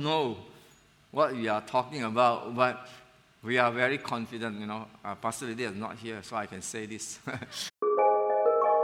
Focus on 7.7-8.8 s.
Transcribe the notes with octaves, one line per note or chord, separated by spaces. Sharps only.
G#4
C5 D#5 G#5
G#4
C5 D#5 G#5
A#4
D#5 G#5 C#6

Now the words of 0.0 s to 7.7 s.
know what we are talking about, but we are very confident. You know, uh, Pastor Lydia is not here, so I can say this.